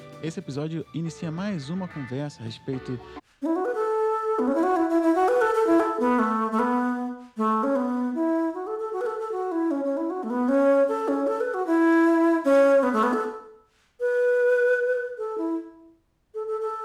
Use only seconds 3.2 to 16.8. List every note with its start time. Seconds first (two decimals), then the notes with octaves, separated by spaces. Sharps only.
3.42 C#4
3.46 E4
3.56 F#4
3.65 B4
3.75 A4
4.39 B3
4.48 C#4
4.55 E4
4.63 F#4
4.76 E4
4.90 E4
5.02 E4
5.15 F#4
5.28 B4
5.41 A4
5.55 A4
5.67 E4
5.80 A4
6.00 B3
6.19 A3
6.52 A3
6.59 B3
7.37 A3
7.63 C#4
7.76 B3
8.15 E4
8.54 F#4
8.67 A4
8.80 A4
8.93 F#4
9.01 B4
9.06 A4
9.19 A4
9.32 F#4
9.52 E4
9.71 C#4
9.85 C#4
9.97 E4
10.10 F#4
10.23 A3
10.30 B3
10.48 C#4
10.88 A4
11.08 C#4
11.27 A4
11.40 B4
11.54 F#4
11.67 E4
12.45 C#4
12.83 B3
12.93 A3
13.03 B3
13.13 A4
14.00 B4
15.18 A4
15.38 E4
16.35 A4
16.47 A4
16.61 A4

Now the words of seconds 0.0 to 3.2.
Esse episódio inicia mais uma conversa a respeito